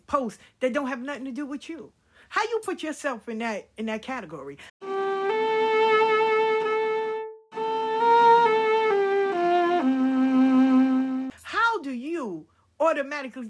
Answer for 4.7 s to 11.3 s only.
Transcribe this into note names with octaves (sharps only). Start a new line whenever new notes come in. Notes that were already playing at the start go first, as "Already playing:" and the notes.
G4
A4
A4
A4
A#4
A4
G4
F4
C4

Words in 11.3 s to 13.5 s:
How do you automatically